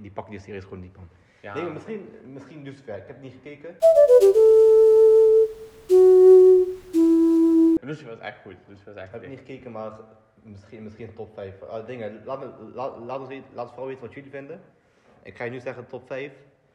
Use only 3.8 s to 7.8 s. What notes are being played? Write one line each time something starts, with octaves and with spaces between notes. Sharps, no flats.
E5
D5
B4
G4
A4
F#4
E4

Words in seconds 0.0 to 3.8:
die pakken die series gewoon niet man. Ja, Dingen, misschien, misschien Lucifer, ik heb niet gekeken.